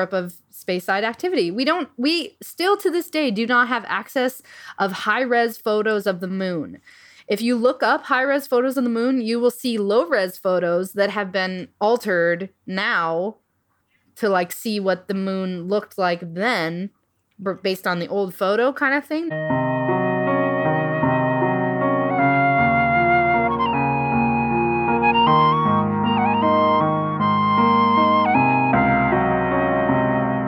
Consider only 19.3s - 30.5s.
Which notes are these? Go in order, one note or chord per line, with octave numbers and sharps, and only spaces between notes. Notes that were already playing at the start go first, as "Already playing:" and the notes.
Already playing: D#3 D#5
C3
F#3
C#4
D#3
C3
F#3
C#4
F#5
C#3 F5
D#2
F3
A#3
C#6
C6
A#5
C#3 G#5
D#2
F3
A#3
G#5
A#5
D#3 C6
C#6
G#2
A#3 A#5
F#5
G#5
A#5
D#4 C6
D#3 C#6
G#2 C6
A#3
D#4
F#5
C3 G#5
C#2 F5
F#3 D#5
C#4
C3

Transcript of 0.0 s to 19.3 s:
up of space side activity. We don't we still to this day do not have access of high res photos of the moon. If you look up high res photos of the moon, you will see low res photos that have been altered now to like see what the moon looked like then based on the old photo kind of thing.